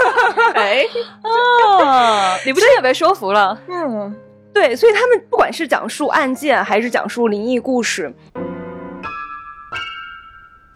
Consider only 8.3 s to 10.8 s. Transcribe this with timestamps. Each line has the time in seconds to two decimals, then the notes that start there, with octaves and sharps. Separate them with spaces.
8.35 F#2 F3 B3
9.03 D6 E6 G#6 D#7
9.72 E6 F6 G6 C#7 E7 F7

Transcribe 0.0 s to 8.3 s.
哎，哦，你不是也被说服了？嗯，对，所以他们不管是讲述案件还是讲述灵异故事，